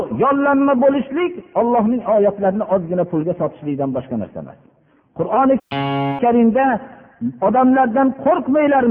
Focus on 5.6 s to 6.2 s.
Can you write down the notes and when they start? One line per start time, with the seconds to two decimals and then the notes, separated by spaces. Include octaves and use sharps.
5.72 C#3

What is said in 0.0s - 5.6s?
yollanma bo'lishlik ollohning oyatlarini ozgina pulga sotishlikdan boshqa narsa emas. Qur'oni